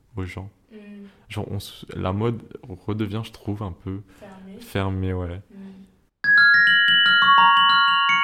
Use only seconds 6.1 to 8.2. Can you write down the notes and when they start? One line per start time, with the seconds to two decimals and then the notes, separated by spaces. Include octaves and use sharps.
6.24 G#6
6.38 F6
6.54 A#6
6.67 F#7
6.88 F#7
7.06 F6
7.22 C#6
7.38 A#5
7.57 F#7
7.70 F6
7.88 F7
8.09 C#7